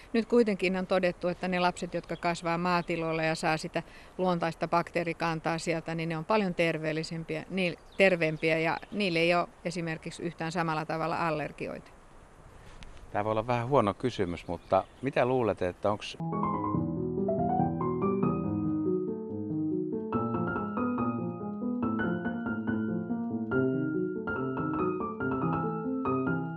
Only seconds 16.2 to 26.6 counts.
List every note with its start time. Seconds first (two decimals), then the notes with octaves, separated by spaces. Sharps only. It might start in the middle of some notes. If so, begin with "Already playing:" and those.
Already playing: E3
16.32 G#3 C#6
16.43 C6
16.53 G#2 B5
16.64 C6
16.74 E2
16.96 B2
17.17 G3
17.28 E5
17.38 E2 F5
17.49 F#5
17.59 E2 G5
17.80 B2 C6
18.02 G3 D6
18.23 E2 D#6
18.44 G#2
18.65 D#3
18.86 F#3
19.07 A3
19.29 G#2
19.50 D#3
19.71 F#3
19.92 A3
20.13 A#2 E6
20.34 F3 E6
20.47 F6
20.55 G#3 E6
20.77 B3 D#6
20.98 A#2 D#6
21.18 F3
21.40 G#3
21.61 B3
21.82 A2 E6
21.99 F#6
22.04 F3 F6
22.24 A#3 F#6
22.46 A2 F6
22.67 A2 F#6
22.88 F3
23.09 A#3
23.30 A2
23.51 C3 F6
23.73 D#3
23.94 F#3
24.15 A3
24.27 F6
24.36 C3 E6
24.57 D#3 E6
24.73 E6
24.79 F#3 D#6
25.00 A3 D6
25.20 C3 F6
25.31 E6
25.42 E3 D#6
25.53 E6
25.63 A3
25.84 C4
26.05 C3 D#6
26.27 E3 F6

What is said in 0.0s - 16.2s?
nyt kuitenkin on todettu, että ne lapset, jotka kasvaa maatiloilla ja saa sitä luontaista bakteerikantaa sieltä, niin ne on paljon terveellisempiä, niin, terveempiä ja niille ei ole esimerkiksi yhtään samalla tavalla allergioita. Tämä voi olla vähän huono kysymys, mutta mitä luulet, että onko